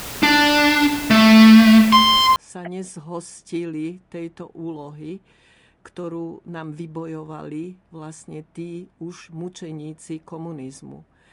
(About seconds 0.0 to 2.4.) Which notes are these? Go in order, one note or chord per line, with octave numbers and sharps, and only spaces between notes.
D4
A3
C6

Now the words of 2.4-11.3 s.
sa nezhostili tejto úlohy ktorú nám vybojovali vlastne tí už mučeníci komunizmu.